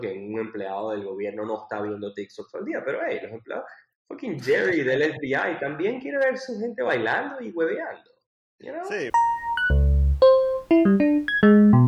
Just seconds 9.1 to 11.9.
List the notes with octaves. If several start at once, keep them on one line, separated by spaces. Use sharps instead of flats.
A#5
F#6
C#2
C5
E4
G3
D4
G#6
G#3
B2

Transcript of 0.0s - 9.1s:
que un empleado del gobierno no está viendo TikTok todo el día, pero hey, los empleados, fucking Jerry del FBI también quiere ver su gente bailando y hueveando. Sí,